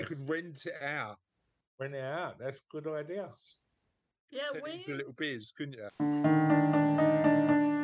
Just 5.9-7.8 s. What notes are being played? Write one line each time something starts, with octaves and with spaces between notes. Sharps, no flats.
D3
D#3
D4
D4
D#4
D4
D4